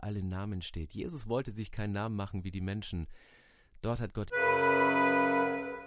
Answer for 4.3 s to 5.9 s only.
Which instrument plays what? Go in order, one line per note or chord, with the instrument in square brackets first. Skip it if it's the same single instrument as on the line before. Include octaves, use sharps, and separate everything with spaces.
[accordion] F#2 C#3 B4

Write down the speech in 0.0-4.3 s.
alle Namen steht. Jesus wollte sich keinen Namen machen wie die Menschen. Dort hat Gott